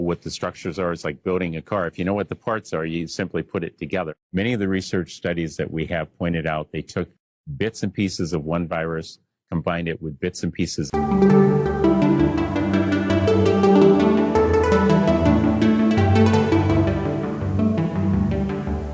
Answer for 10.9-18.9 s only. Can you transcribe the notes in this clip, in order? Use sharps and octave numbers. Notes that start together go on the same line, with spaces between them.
D2 G4
G3
G4
D3 A4
D2
D2 G4
G3 E4
D3 D4
D2 E4
G2 E4
G2 D4
G3 E4
G3 D4
G2 E4
G2 A4
G3 G4
G3 G4
D4
E2 E4
A3 D4
E3
E2 A4
E2 A4
B4
G3 A4
E3 E4
E2 E4
A2 D4
A2
A3 E4
A3
E4
G2 G4
A3 A4
B4
D3 A4
G2 E4
D2 E4
G3
D3
D2
G2
A3
E3
G2
D2
G3
D3
D2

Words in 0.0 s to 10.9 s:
what the structures are. It's like building a car. If you know what the parts are, you simply put it together. Many of the research studies that we have pointed out, they took bits and pieces of one virus, combined it with bits and pieces